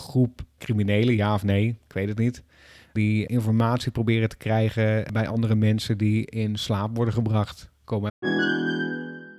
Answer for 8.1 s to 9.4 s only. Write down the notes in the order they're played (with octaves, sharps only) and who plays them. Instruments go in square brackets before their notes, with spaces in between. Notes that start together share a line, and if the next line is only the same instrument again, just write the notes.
[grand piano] E3 G#3 B3 D4 F#4 [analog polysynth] G#6
[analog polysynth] F#6
G6
G6